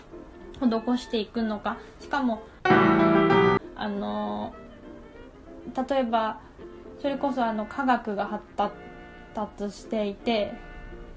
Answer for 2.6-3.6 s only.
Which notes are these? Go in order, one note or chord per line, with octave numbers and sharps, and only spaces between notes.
F#4
A2 E3 G3 G4
E4
G4
B2 F#3 G4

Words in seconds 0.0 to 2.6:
施していくのか。しかも